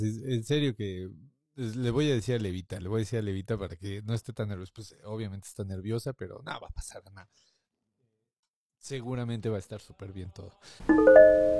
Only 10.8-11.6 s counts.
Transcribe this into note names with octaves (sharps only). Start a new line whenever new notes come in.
D#4
A4
C5
D#5